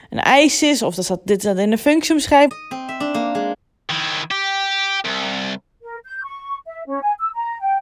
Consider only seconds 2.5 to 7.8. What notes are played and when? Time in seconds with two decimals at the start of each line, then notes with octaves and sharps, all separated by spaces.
2.51 D#5
2.71 C4
2.89 E5
3.00 D4
3.14 A#3
3.35 G#3
3.90 D#3 E4
4.31 G4
5.05 C2
5.83 A#4
6.05 G6
6.24 C#6
6.67 E5
6.88 C#4
7.02 G#5
7.20 E6
7.35 A#5
7.60 G5